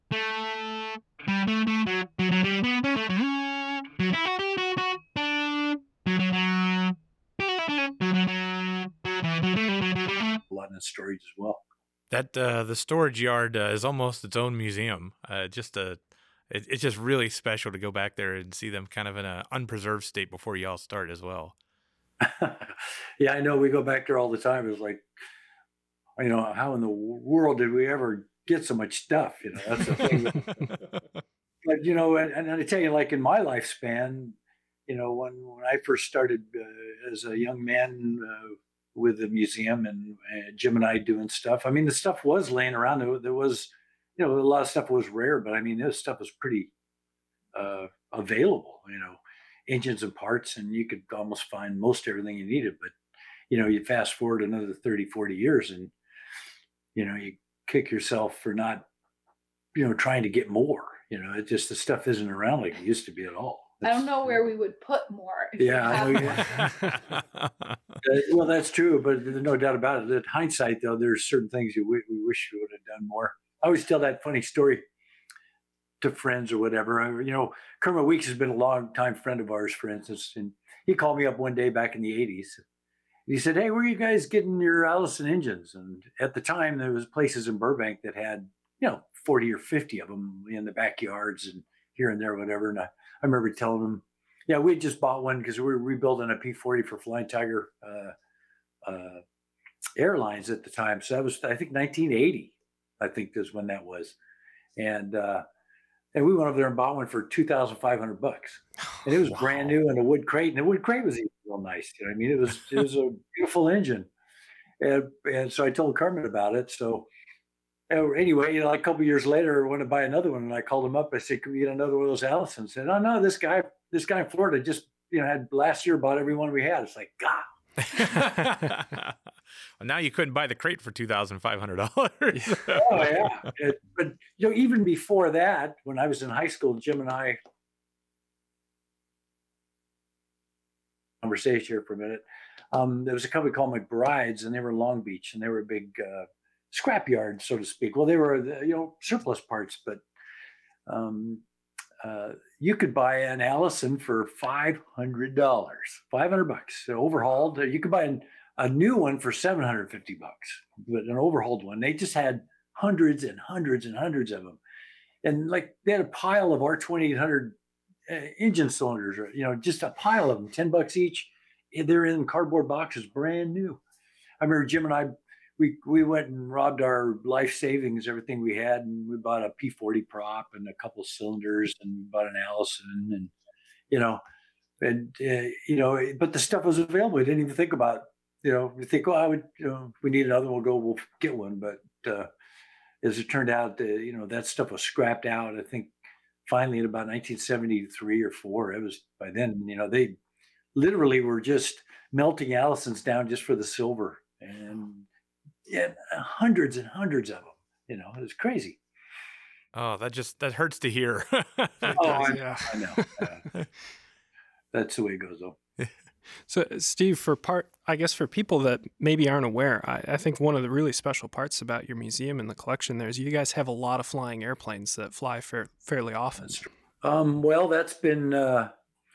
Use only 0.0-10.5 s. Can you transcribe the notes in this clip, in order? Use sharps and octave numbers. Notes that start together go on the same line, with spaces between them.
A3
G3
A3
A3
F#3
F#3
F#3
G3
B3
C#4
A3
F#3
C#4
F#3
E4
F#4
G4
F#4
F#4
D4
F#3
F#3
F#3
G4
F#4
E4
D4
C#4
F#3
F#3
F#3
F#3
E3
F#3
A3
G3
F#3
F#3
G3
A3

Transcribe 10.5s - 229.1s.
lot in storage as well. That uh, the storage yard uh, is almost its own museum. Uh, just a, it, it's just really special to go back there and see them kind of in an unpreserved state before you all start as well. yeah, I know. We go back there all the time. It's like, you know, how in the world did we ever get so much stuff? You know, that's the thing. but you know, and, and I tell you, like in my lifespan, you know, when when I first started uh, as a young man uh, with the museum and uh, Jim and I doing stuff. I mean, the stuff was laying around. There, there was, you know, a lot of stuff was rare, but I mean, this stuff was pretty uh, available. You know, engines and parts, and you could almost find most everything you needed. But you know, you fast forward another 30, 40 years, and you know, you kick yourself for not, you know, trying to get more. You know, it just the stuff isn't around like it used to be at all. I don't know where we would put more. Yeah, I know had. Uh, well, that's true, but there's no doubt about it. In hindsight, though, there's certain things you w- we wish we would have done more. I always tell that funny story to friends or whatever. I, you know, Kermit Weeks has been a long time friend of ours, for instance, and he called me up one day back in the '80s. He said, "Hey, where are you guys getting your Allison engines?" And at the time, there was places in Burbank that had you know, 40 or 50 of them in the backyards and here and there, whatever. And I, I remember telling them, yeah, we just bought one because we were rebuilding a P 40 for Flying Tiger uh, uh, Airlines at the time. So that was, I think, 1980, I think is when that was. And, uh, and we went over there and bought one for 2,500 bucks. And it was Wow. brand new in a wood crate. And the wood crate was even real nice. You know I mean? It was, it was a beautiful engine. And, and so I told Kermit about it. So anyway, you know, like a couple years later, I wanted to buy another one, and I called him up. I said, "Can we get another one of those Allisons?" And said, oh no, this guy, this guy in Florida just you know had last year bought every one we had. It's like God, well, now you couldn't buy the crate for two thousand five hundred dollars. oh yeah. It- but you know, even before that, when I was in high school, Jim and I conversation here for a minute. Um, there was a company called McBride's, and they were Long Beach, and they were a big uh, scrap yard, so to speak. Well, they were uh, you know surplus parts, but um, uh, you could buy an Allison for five hundred dollars, five hundred bucks, overhauled. You could buy an, a new one for seven hundred fifty bucks, but an overhauled one. They just had hundreds and hundreds and hundreds of them, and like they had a pile of R twenty eight hundred uh, engine cylinders, you know, just a pile of them, ten bucks each. They're in cardboard boxes, brand new. I remember Jim and I we we went and robbed our life savings, everything we had, and we bought a P40 prop and a couple cylinders, and bought an Allison, and you know, and uh, you know, but the stuff was available. We didn't even think about, you know, we think, oh, I would, you know, we need another, we'll go, we'll get one. But uh, as it turned out, you know, that stuff was scrapped out. I think finally in about 1973 or four, it was by then, you know, they literally were just melting Allisons down just for the silver and yeah, hundreds and hundreds of them. You know, it was crazy. oh, that just that hurts to hear. Oh, I, yeah. I know. Uh, that's the way it goes, though. So, Steve, for part, I guess for people that maybe aren't aware, I, I think one of the really special parts about your museum and the collection there is you guys have a lot of flying airplanes that fly fair, fairly often. Um, well, that's been, uh,